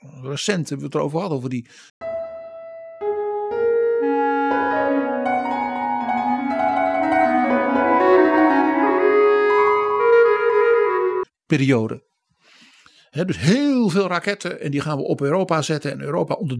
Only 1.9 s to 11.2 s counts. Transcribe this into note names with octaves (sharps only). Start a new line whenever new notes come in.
E5
G#4
A#4
C#4
B4
D#5
C#5
C#4
B3
F#5
A#5
G#5
A#5
A#3 G#5
F#5
B3
G#5
B3
C#4
E5
F#5
E5
F#5
E5
F#5
D#4 E5
F#5
B3 E5
A#3 C#5
B3 B4
C#4
B4
E4
F#4 C#5
E5
D#4
E5
D#4 F#5
C#4 A#5
C#4
E4
G#4
F#4
G#4
B5
C#6
B5
A#4
A#4
G#4
A#4
G#4 B5
A#4
G#4
F#4
F#4